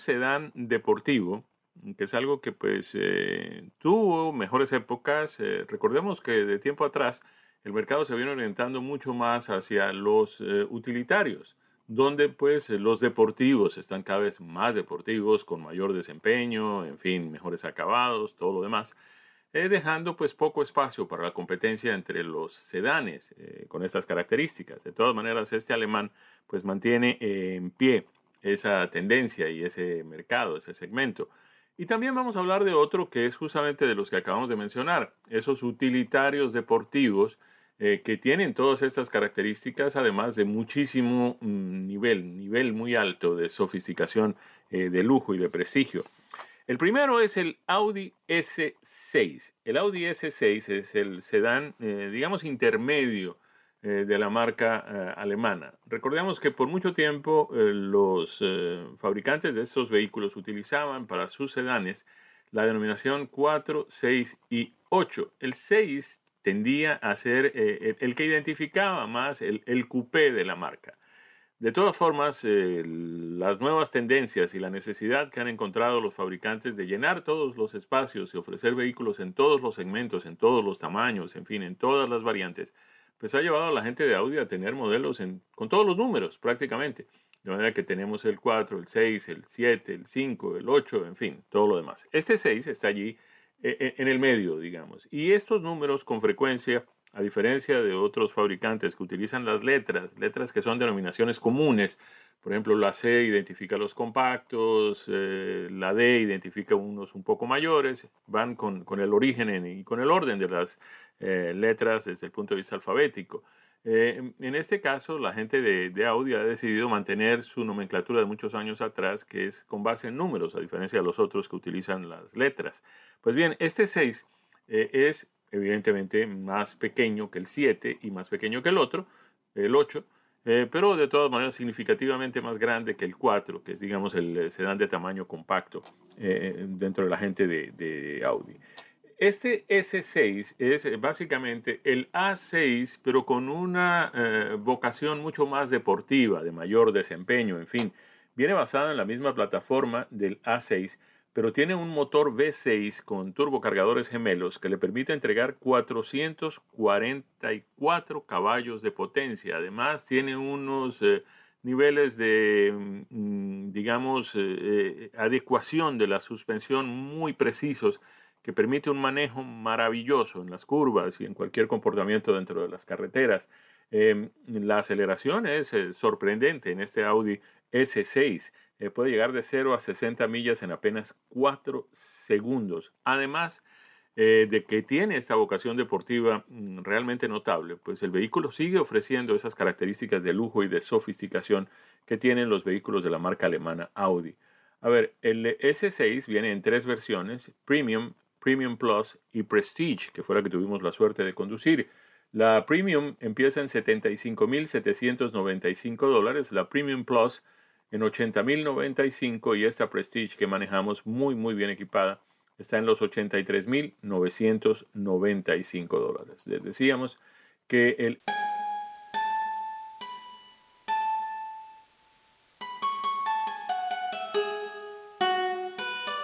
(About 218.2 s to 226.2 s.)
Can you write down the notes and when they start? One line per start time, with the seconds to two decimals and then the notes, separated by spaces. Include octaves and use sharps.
218.28 G#5
219.14 A5
220.01 B5
220.88 A5
222.61 B5
222.82 C#6
223.04 C#6
223.26 A5
223.47 G#5
223.69 F#5
223.91 F#5
224.12 E5
224.34 G#4
225.21 F#4
225.78 B4
226.07 D5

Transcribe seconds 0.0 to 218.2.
sedán deportivo, que es algo que pues eh, tuvo mejores épocas. Eh, recordemos que de tiempo atrás el mercado se viene orientando mucho más hacia los utilitarios, donde pues los deportivos están cada vez más deportivos, con mayor desempeño, en fin, mejores acabados, todo lo demás. Eh, dejando pues poco espacio para la competencia entre los sedanes eh, con estas características. De todas maneras, este alemán pues mantiene eh, en pie esa tendencia y ese mercado, ese segmento. Y también vamos a hablar de otro que es justamente de los que acabamos de mencionar, esos utilitarios deportivos que tienen todas estas características, además de muchísimo mm, nivel, nivel muy alto de sofisticación, de lujo y de prestigio. El primero es el Audi S6. El Audi S6 es el sedán, eh, digamos, intermedio eh, de la marca eh, alemana. Recordemos que por mucho tiempo los fabricantes de estos vehículos utilizaban para sus sedanes la denominación 4, 6 y 8. El 6 tendía a ser el que identificaba más el, el coupé de la marca. De todas formas, eh, las nuevas tendencias y la necesidad que han encontrado los fabricantes de llenar todos los espacios y ofrecer vehículos en todos los segmentos, en todos los tamaños, en fin, en todas las variantes, pues ha llevado a la gente de Audi a tener modelos con todos los números prácticamente. De manera que tenemos el 4, el 6, el 7, el 5, el 8, en fin, todo lo demás. Este 6 está allí eh, eh, en el medio, digamos. Y estos números con frecuencia a diferencia de otros fabricantes que utilizan las letras, letras que son denominaciones comunes, por ejemplo, la C identifica los compactos, eh, la D identifica unos un poco mayores, van con, el origen y con el orden de las eh, letras desde el punto de vista alfabético. Eh, en este caso, la gente de, de, Audi ha decidido mantener su nomenclatura de muchos años atrás, que es con base en números, a diferencia de los otros que utilizan las letras. Pues bien, este 6 es evidentemente más pequeño que el 7 y más pequeño que el otro, el 8, eh, pero de todas maneras significativamente más grande que el 4, que es digamos el sedán de tamaño compacto eh, dentro de la gente de, Audi. Este S6 es básicamente el A6, pero con una eh, vocación mucho más deportiva, de mayor desempeño, en fin. Viene basado en la misma plataforma del A6, pero tiene un motor V6 con turbocargadores gemelos que le permite entregar 444 caballos de potencia. Además, tiene unos eh, niveles de, mm, digamos, eh, eh, adecuación de la suspensión muy precisos que permite un manejo maravilloso en las curvas y en cualquier comportamiento dentro de las carreteras. Em, la aceleración es eh, sorprendente en este Audi S6. Eh, puede llegar de 0 a 60 millas en apenas 4 segundos. Además eh, de que tiene esta vocación deportiva mm, realmente notable, pues el vehículo sigue ofreciendo esas características de lujo y de sofisticación que tienen los vehículos de la marca alemana Audi. A ver, el S6 viene en tres versiones, Premium, Premium Plus y Prestige, que fue la que tuvimos la suerte de conducir. La Premium empieza en 75.795 dólares, la Premium Plus en 80.095 y esta Prestige que manejamos muy muy bien equipada está en los 83.995 dólares. Les decíamos que el